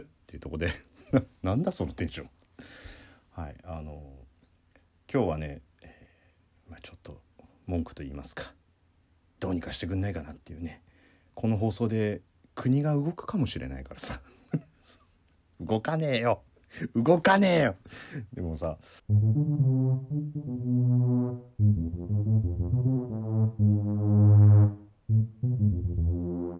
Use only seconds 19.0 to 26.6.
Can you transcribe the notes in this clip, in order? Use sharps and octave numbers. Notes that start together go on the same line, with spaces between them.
G#2
A2
D3
D3
C3
D3
D3
B2
B2
G#2
E2
F2
G#2
A2
F2
F2
B2
C3
B2
A2
G#2
A2
B2
G#2
F2
F2
E2
F2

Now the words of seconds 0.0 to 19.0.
っていうとこでなんだそのテンション。はいあの今日はね、えーまあ、ちょっと文句と言いますか。どうにかしてくんないかなっていうね。この放送で国が動くかもしれないからさ。動かねえよ。動かねえよ。でもさ